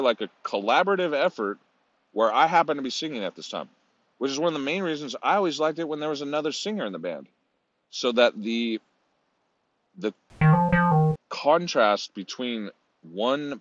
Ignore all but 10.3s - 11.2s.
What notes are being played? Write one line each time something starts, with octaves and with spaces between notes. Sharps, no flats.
D#3
F3
F3
D#3